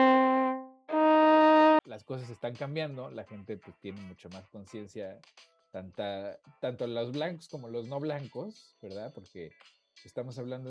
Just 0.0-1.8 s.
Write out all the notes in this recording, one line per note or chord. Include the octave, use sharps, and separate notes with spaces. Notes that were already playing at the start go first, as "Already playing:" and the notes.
Already playing: C4
D#4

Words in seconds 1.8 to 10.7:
las cosas están cambiando, la gente pues tiene mucho más conciencia, tanta- tanto los blancos como los no blancos, ¿verdad? Porque estamos hablando